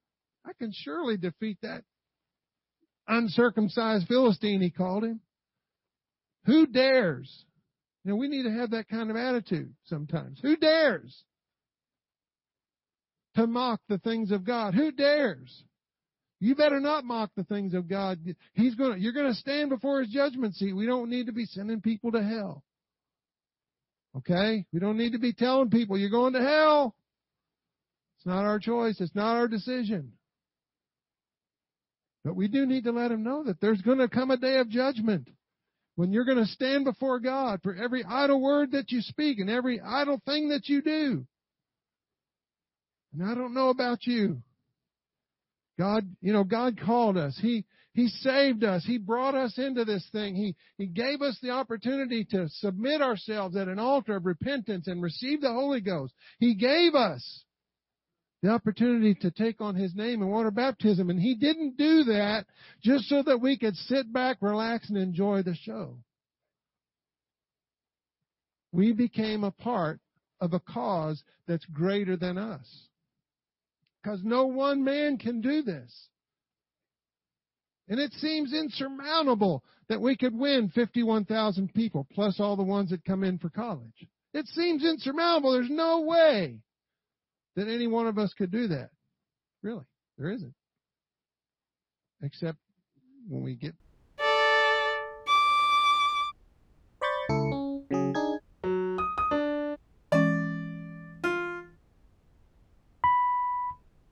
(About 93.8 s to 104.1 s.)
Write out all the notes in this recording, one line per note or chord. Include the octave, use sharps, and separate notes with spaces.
A4 D5
D6
C5 D5 B5 C#6 G6 A6
C#2 E4 A4 C#7
C#4
C#3 F#3 G#4
D4 D#4 G#4 G#6
F#3
D#6
D#6
D4
E3 G#3 C#4 D5
F4
B5